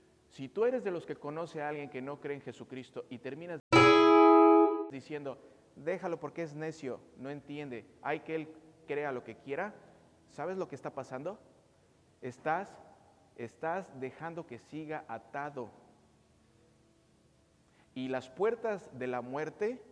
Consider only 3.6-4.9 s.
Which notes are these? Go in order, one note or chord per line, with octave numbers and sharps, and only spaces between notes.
E4 G#4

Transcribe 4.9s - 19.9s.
diciendo, déjalo porque es necio, no entiende, hay que él crea lo que quiera, ¿sabes lo que está pasando? Estás, estás dejando que siga atado. Y las puertas de la muerte